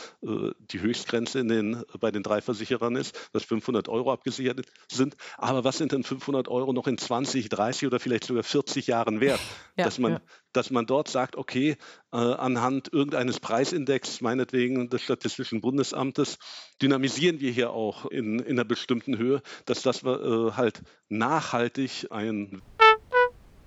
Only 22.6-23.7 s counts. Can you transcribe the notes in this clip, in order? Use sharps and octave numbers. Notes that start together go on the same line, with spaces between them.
A4
B4